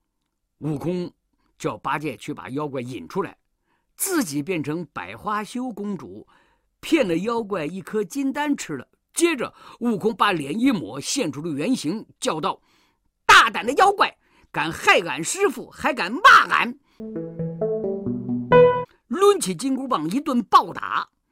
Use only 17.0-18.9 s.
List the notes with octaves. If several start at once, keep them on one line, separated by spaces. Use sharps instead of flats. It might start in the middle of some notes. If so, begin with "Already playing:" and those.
Already playing: A3
E3
E3
A3
G3
B2
B2
E2 B4